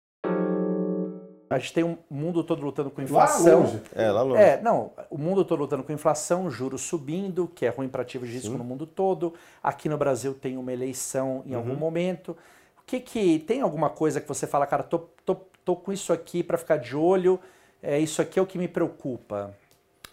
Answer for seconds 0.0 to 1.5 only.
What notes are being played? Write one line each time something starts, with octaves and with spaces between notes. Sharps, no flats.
F3 F#3 D#4 G4 A4 C#5